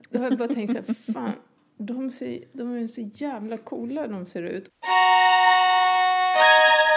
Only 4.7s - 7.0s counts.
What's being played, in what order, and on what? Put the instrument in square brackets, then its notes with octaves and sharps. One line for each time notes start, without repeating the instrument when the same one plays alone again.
[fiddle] F#4 [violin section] A#5
[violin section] D#5 A#5 G#6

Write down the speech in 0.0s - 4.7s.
har jag bara tänkt så här, fan, de, ser, de är så jävla coola de ser ut.